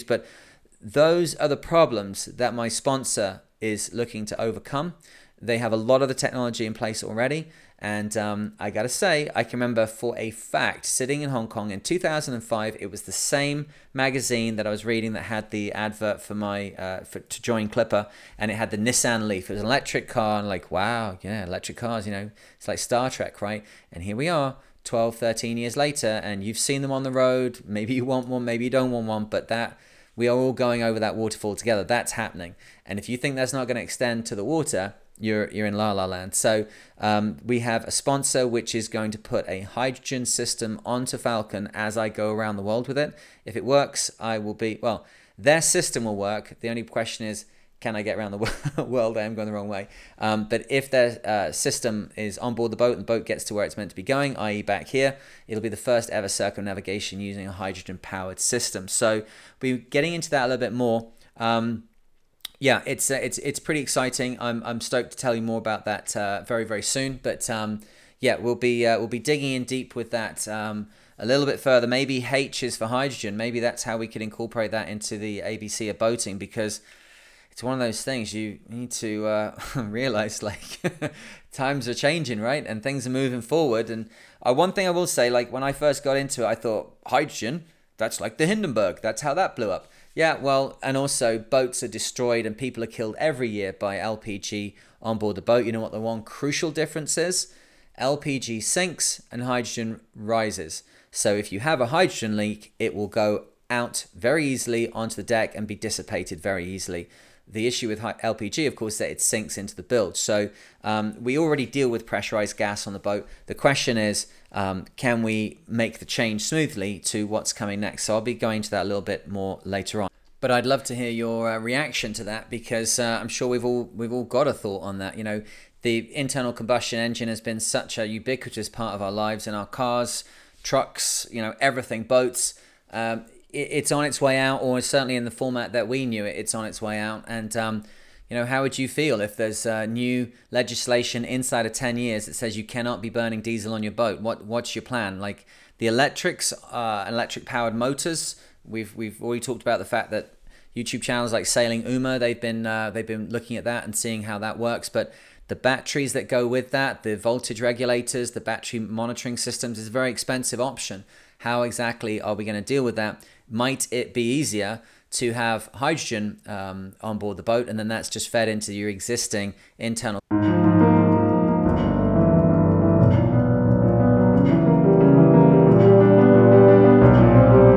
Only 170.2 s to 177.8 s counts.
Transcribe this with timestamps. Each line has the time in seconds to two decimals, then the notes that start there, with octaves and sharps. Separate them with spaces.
170.31 G#2
170.48 F3
170.64 G#2
170.81 A#3
170.97 G#2
171.14 F3
171.32 G#2
171.48 A#3
171.65 G1
171.81 G2
171.98 A3
172.16 E3
172.32 G1
172.49 G2
172.66 A3
172.81 E3
172.98 B1
173.16 A#2
173.32 B3
173.50 F#3
173.65 B1
173.82 A#2
174.00 B3
174.16 F#3
174.33 C#3
174.50 E3
174.66 A#3
174.84 G3
175.00 C#3
175.17 E3
175.34 A#3
175.50 G3
175.67 A#2
175.83 G3
176.00 D4
176.18 B3
176.34 A#2
176.52 G3
176.68 D4
176.84 B3
177.01 B1
177.18 A#2
177.35 C4
177.52 G3